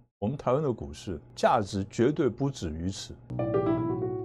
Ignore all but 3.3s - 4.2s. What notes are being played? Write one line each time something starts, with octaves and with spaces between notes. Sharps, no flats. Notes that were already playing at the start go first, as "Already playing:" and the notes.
Already playing: B1
A2 D5
E3 G4
E4
B1
E4
A2 F#4
F#4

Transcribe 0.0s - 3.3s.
我们台湾的股市价值绝对不止于此，